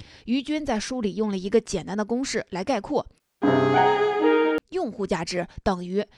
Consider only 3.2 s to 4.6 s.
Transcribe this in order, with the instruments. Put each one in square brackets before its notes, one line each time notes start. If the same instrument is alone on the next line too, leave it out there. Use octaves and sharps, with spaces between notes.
[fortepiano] G2 C3 [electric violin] G#4
[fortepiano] F#5 G5 A#5
[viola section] D#4 A#4